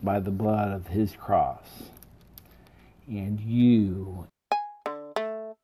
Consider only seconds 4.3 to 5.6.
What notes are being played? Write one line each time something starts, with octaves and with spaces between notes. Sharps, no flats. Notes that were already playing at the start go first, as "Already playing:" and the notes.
G#5
D3
A3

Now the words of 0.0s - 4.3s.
by the blood of his cross. And you,